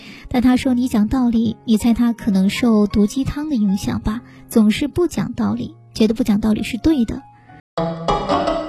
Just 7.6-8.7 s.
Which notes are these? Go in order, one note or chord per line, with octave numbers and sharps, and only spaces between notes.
E3
C2 G#4 B5 D6
G3 D4 D#4 F4 F#4
D#4 E5